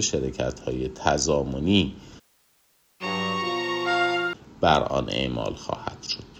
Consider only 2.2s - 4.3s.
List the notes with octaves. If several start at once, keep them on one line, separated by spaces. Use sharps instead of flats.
G2 F#3 A#5 C#6
B2 F3 F4
F5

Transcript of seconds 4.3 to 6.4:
بر آن اعمال خواهد شد.